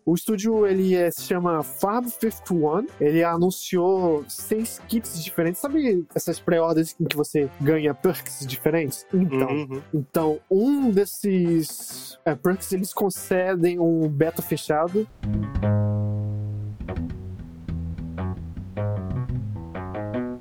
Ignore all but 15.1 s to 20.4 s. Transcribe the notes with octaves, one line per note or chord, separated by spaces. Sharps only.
G#2
E3
C#3
F#2
G#2
E2
F#2
E2
F#2
E2
E2
E2
F#2
E2
F#2
G#2
F#2
C#3
B2
B2
G#2
E2
F#2
G#2
B2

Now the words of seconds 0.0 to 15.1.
O estúdio ele é- se chama Farm 51. Ele anunciou seis kits diferentes. Sabe essas pré-orders em que você ganha perks diferentes? Então, Uhum. então, um desses é, perks, eles concedem um beta fechado.